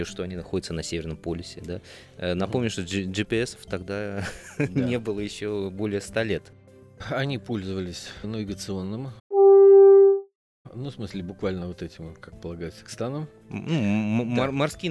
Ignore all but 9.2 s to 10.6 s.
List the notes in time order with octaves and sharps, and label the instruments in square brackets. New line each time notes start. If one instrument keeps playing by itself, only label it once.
[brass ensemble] G4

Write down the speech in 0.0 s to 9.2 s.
что они находятся на Северном полюсе. Да? Э, напомню, что GPS тогда да. не было еще более 100 лет. Они пользовались навигационным,